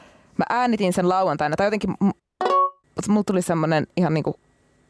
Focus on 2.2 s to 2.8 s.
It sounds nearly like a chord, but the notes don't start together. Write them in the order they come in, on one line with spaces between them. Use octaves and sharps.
F#4 B4 C#5